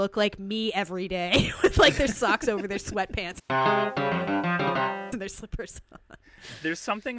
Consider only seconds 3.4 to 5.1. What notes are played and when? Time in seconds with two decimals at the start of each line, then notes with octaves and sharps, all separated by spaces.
3.50 C3
3.66 G#3
3.97 C#3 G3
4.12 F2
4.27 G2
4.44 F3
4.59 C#3 G3
4.67 F3
4.75 C3 G3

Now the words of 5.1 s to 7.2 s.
and their slippers. on. There's something